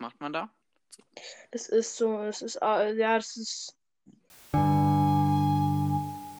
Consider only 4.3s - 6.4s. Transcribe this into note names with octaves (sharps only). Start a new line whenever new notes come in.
G2 D3 G#5